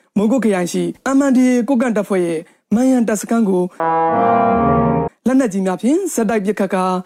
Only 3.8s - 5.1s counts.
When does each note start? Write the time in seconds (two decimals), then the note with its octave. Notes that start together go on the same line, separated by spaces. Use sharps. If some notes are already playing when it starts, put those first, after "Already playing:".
Already playing: E3
4.11 A#2 G3 A#3 C4
4.52 D#2 C#3 E3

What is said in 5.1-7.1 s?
လက်နက်ကြီးများဖြင့်စက်တိုက်ပစ်ခတ်က